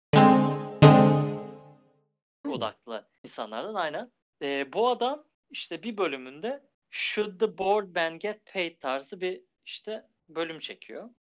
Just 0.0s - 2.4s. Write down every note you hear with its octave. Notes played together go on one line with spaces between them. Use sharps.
D3 G#3 C4
D3 G#3 C4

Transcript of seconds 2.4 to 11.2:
Hmm. odaklı insanlardan aynen. E, bu adam işte bir bölümünde Should the board man get paid tarzı bir işte bölüm çekiyor.